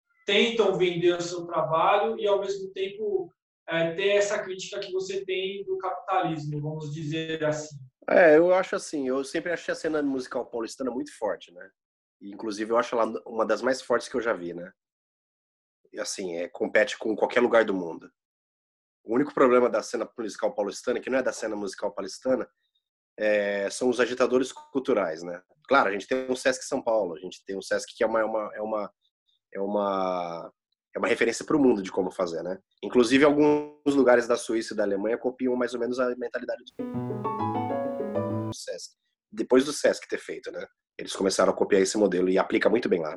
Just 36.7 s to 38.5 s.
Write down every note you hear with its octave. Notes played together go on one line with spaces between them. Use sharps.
B3
B2
G#3
G#3 A5 C#6
A2 G#5 B5
B3 F#5 A5
B3 C#5 F5
B3
G#3
A2 B4 D5
A2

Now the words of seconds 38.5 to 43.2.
SESC. Depois do SESC ter feito, né? Eles começaram a copiar esse modelo e aplica muito bem lá.